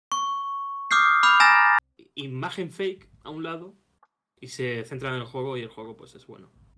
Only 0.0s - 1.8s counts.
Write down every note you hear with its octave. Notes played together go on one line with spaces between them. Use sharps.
C#6
D6 D#6 F6 G6 C7
B5 D6 F6 G6 F7
G#5 A#5 E6 A6 A#6